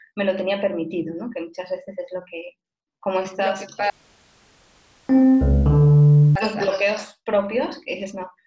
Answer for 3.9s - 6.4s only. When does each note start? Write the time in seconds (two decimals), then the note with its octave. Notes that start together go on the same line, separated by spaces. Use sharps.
5.09 C4
5.41 C#2
5.66 D3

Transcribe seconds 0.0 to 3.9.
me lo tenía permitido, ¿no? que muchas veces es lo que, como estos,